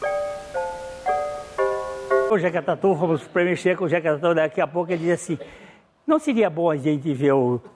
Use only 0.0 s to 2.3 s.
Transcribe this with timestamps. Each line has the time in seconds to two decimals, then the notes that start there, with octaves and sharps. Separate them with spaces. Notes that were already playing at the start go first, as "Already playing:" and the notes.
0.02 A4 D5 G5
0.54 C5 F5 A5
1.06 A4 D5 F#5
1.58 G4 C5 D#5 G#5 B5
2.11 D#4 G4 C5 E5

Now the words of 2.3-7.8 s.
o Jeca Tatu, vamos preencher com o Jeca Tatu, daqui a pouco ele diz assim, não seria bom a gente ver o,